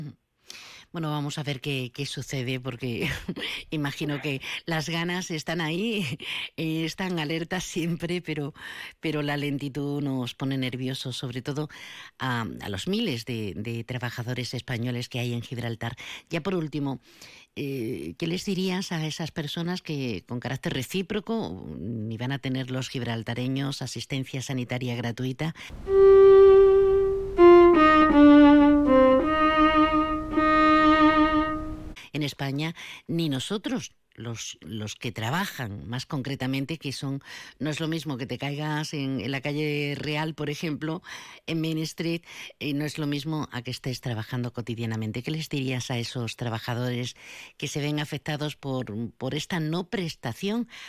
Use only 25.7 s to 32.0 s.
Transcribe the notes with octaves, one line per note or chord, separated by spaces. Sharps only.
G4
F4
D#4
D4
C4
D#4
D#4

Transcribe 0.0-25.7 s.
Bueno, vamos a ver qué, sucede, porque imagino que las ganas están ahí, están alertas siempre, pero, pero la lentitud nos pone nerviosos, sobre todo a, los miles de, trabajadores españoles que hay en Gibraltar. Ya por último, eh, ¿qué les dirías a esas personas que con carácter recíproco ni van a tener los gibraltareños asistencia sanitaria gratuita